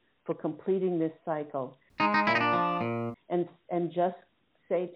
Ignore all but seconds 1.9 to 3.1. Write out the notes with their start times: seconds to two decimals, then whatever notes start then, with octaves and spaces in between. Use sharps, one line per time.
2.00 G#3 D#4
2.14 D#4
2.27 A#2 E4
2.35 D#4
2.41 D4
2.53 F3
2.81 A#2